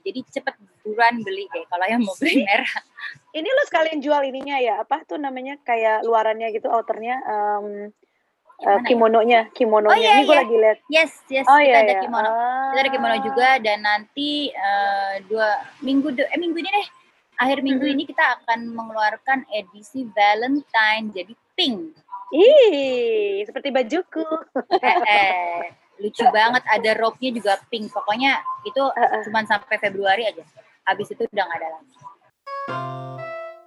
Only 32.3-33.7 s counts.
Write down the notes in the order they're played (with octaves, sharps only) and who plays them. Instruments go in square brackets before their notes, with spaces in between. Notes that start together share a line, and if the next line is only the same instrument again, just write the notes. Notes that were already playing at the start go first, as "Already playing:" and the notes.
[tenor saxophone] C#5
[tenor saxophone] C3 [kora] F4 C5
[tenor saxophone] E5